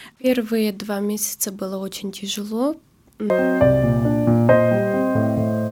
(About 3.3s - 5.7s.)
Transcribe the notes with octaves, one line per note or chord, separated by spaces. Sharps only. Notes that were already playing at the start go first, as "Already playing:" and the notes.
Already playing: F#3 C5 D#5
C4
C2 D5
A#2
D4
A#2
A#2 C5 D#5
G3
C4
A2
A2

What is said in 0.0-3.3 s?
Первые два месяца было очень тяжело,